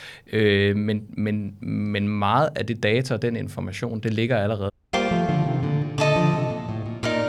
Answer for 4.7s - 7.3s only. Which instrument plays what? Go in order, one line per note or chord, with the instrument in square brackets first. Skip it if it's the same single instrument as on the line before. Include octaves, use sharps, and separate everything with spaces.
[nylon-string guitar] G3 A#3 [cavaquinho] F4 C5 G5 D6
[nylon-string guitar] F3 A3
D3 F3
C3 D#3
A#2 D3
A#2
[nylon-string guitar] A#2 D3 [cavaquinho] A4 D#5 A5 D6
[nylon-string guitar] D3 F3
C3
A#2
A2
A#2
[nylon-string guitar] A#2 [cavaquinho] D#4 A#4 D5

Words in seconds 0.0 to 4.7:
Øh, men, men, men meget af det data og den information, det ligger allerede.